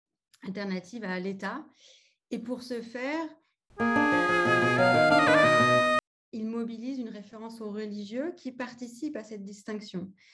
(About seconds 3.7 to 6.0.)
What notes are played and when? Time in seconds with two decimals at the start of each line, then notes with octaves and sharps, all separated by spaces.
3.79 A#3 G#4
3.96 D4
4.12 F3
4.29 F3
4.45 B2
4.62 B2
4.78 F#3 F5
4.94 D#3
5.10 D4 F5
5.19 D#5
5.27 D#3 B4
5.35 D5
5.43 B2 D#5
5.60 B2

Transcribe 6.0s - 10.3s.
il mobilise une référence aux religieux qui participe à cette distinction